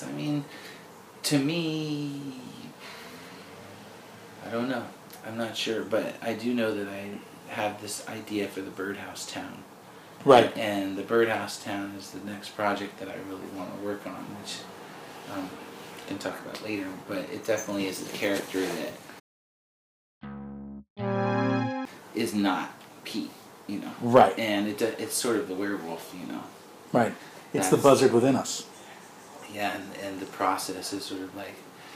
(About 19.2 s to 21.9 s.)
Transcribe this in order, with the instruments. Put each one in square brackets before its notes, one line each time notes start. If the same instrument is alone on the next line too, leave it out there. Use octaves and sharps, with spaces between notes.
[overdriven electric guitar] C#2
[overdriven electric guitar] A#2 [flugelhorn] G3 [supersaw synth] C4 G#5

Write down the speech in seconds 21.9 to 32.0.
is not Pete, you know. Right. And it, it's sort of the werewolf, you know. Right. It's the buzzard within us. Yeah, and, and the process is sort of like,